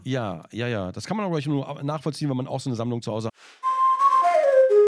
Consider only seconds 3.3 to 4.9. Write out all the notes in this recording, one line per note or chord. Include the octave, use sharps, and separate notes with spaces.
C6
C#6
C6
F5
D#5
C#5
C5
G#4